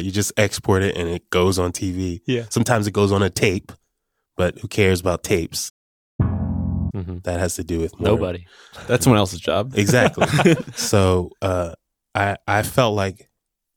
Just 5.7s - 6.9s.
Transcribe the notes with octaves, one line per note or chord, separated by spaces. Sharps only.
C2 F2 G#3 A3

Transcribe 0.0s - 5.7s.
You just export it and it goes on TV. Yeah. Sometimes it goes on a tape, but who cares about tapes?